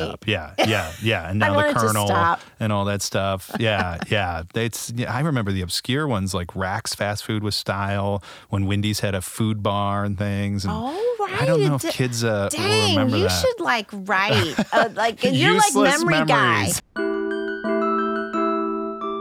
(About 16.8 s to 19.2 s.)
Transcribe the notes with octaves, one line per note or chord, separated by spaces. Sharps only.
A3 E4 G4 F#6
F#6
G6
F#6
A3 E4 G4 F#6
E6
G6
F#6
A3 E4 G4 E6
A3 E4 G4 D6